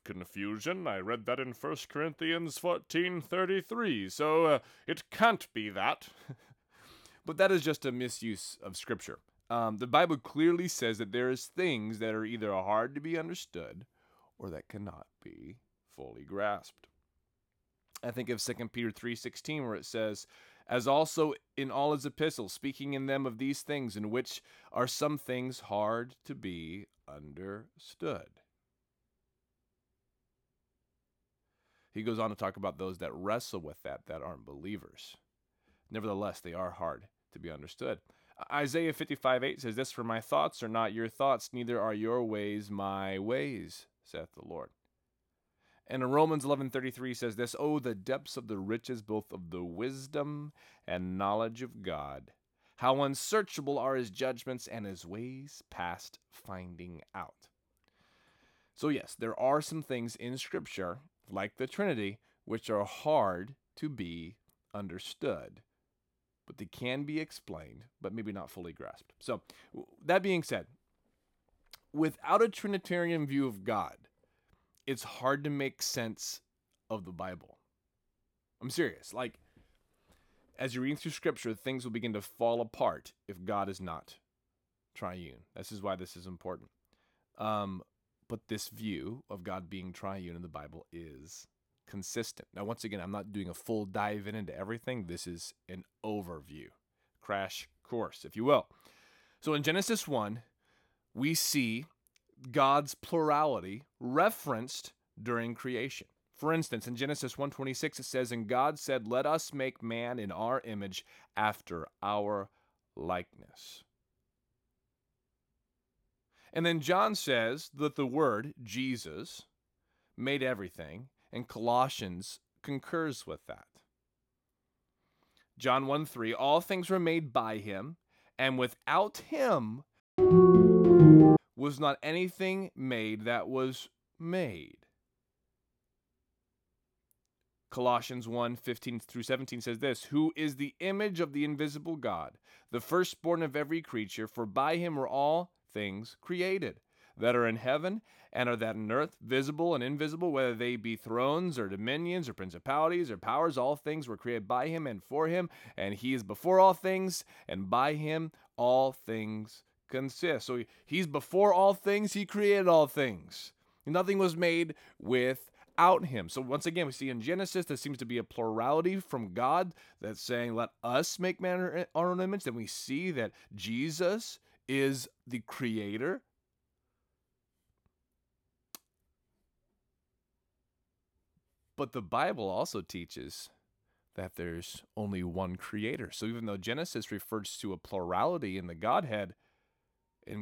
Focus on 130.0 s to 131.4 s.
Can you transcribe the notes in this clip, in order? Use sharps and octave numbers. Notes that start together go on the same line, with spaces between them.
F#4
F3
A3
F4
D#3
G4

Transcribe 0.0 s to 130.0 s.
confusion. I read that in 1 Corinthians 14:33, so uh, it can't be that. but that is just a misuse of scripture. Um, the Bible clearly says that there is things that are either hard to be understood or that cannot be fully grasped. I think of 2 Peter 3:16 where it says, "As also in all his epistles, speaking in them of these things in which are some things hard to be understood." He goes on to talk about those that wrestle with that that aren't believers. Nevertheless, they are hard to be understood. Isaiah 55 8 says, This for my thoughts are not your thoughts, neither are your ways my ways, saith the Lord. And in Romans 11:33 says this, "Oh the depths of the riches both of the wisdom and knowledge of God. How unsearchable are his judgments and his ways past finding out." So yes, there are some things in scripture, like the Trinity, which are hard to be understood. But they can be explained, but maybe not fully grasped. So, that being said, without a Trinitarian view of God, it's hard to make sense of the Bible. I'm serious. Like, as you're reading through scripture, things will begin to fall apart if God is not triune. This is why this is important. Um, but this view of God being triune in the Bible is consistent. Now, once again, I'm not doing a full dive in into everything. This is an overview, crash course, if you will. So in Genesis 1, we see God's plurality referenced during creation. For instance, in Genesis 1:26 it says and God said, "Let us make man in our image after our likeness." And then John says that the word Jesus made everything, and Colossians concurs with that. John 1 3, all things were made by him, and without him